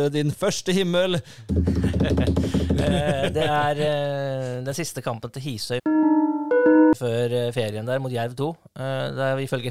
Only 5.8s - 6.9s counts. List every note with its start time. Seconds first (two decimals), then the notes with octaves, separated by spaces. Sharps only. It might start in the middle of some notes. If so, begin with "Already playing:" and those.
5.86 D#4
6.03 D4
6.51 B4
6.66 D#4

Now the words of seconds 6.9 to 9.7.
før ferien der, mot Jerv 2. Eh, der Ifølge